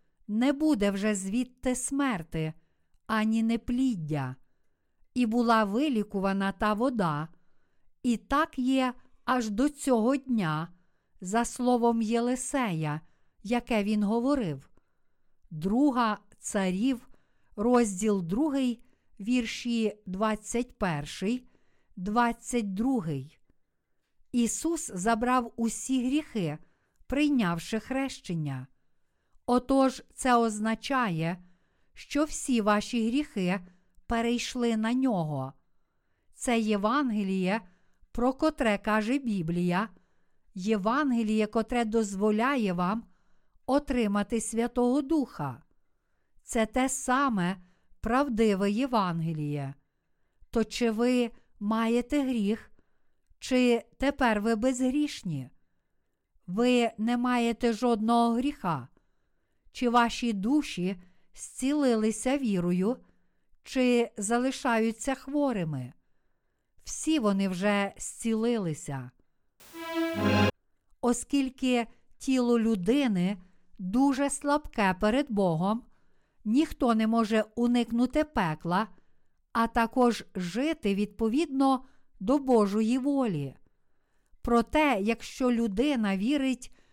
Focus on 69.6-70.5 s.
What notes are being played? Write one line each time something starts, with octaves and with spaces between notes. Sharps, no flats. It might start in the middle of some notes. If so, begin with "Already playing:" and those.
E4
G2 G#3 C4 C5 G#5 F6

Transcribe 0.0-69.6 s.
не буде вже звідти смерти, ані непліддя, і була вилікувана та вода, і так є аж до цього дня, за словом Єлисея, яке він говорив. Друга царів, розділ 2, вірші 21, 22. Ісус забрав усі гріхи, прийнявши хрещення. Отож, це означає, що всі ваші гріхи перейшли на нього. Це Євангеліє, про котре каже Біблія, Євангеліє, котре дозволяє вам отримати Святого Духа. Це те саме правдиве Євангеліє. То чи ви маєте гріх, чи тепер ви безгрішні? Ви не маєте жодного гріха, чи ваші душі зцілилися вірою, чи залишаються хворими? Всі вони вже зцілилися.